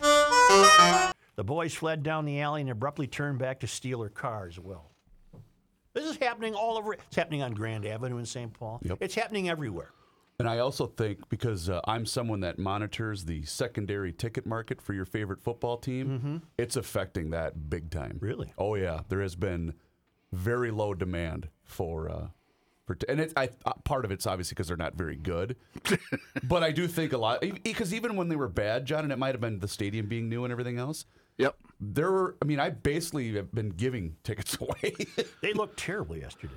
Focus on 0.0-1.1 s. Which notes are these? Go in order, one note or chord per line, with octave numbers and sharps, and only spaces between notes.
D4
B4
G3
D#5
F3
F#4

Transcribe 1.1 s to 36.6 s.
The boys fled down the alley and abruptly turned back to steal her car as well. This is happening all over. It's happening on Grand Avenue in St. Paul. Yep. It's happening everywhere. And I also think because uh, I'm someone that monitors the secondary ticket market for your favorite football team, it's affecting that big time. Really? Oh yeah, there has been very low demand for uh, for t- and it's I uh, part of it's obviously because they're not very good, but I do think a lot because even when they were bad, John, and it might have been the stadium being new and everything else. Yep. There were, I mean, I basically have been giving tickets away. They looked terrible yesterday.